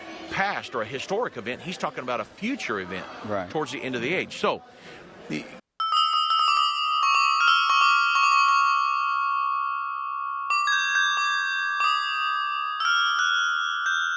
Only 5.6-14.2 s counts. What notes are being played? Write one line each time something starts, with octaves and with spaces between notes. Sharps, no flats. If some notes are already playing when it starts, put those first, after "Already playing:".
E6
D#6
E6
D#6
E6
D#6
D6
D#6
C#6
D6
F6
E6
C#6
D6
C#6
D6
C#6
C#6
D6
G#6
G6
G6
D6
D6
D#6
E6
F6
F#6
G6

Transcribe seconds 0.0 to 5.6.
past or a historic event. He's talking about a future event Right. towards the end of the age. So you